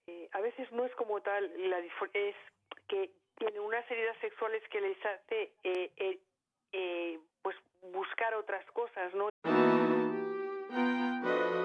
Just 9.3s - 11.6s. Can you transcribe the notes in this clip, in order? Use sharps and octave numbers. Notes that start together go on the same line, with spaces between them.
E3 A#3 B3 D#4 F#4 A5
G4
B3 F4 G5 A#5
F3 D4 F#4 A4 B4 D#5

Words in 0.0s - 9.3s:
eh, a veces no es como tal, la, es que tiene unas heridas sexuales que les hace eh, eh, eh, pues buscar otras cosas, ¿no?